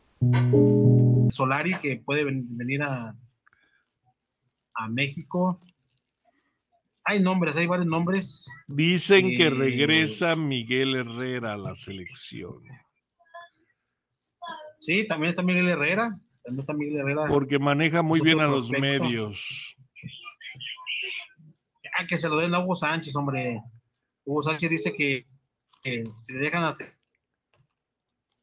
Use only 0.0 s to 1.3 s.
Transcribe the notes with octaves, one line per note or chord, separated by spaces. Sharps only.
B2
G#3 D4 G#4
B2
G#3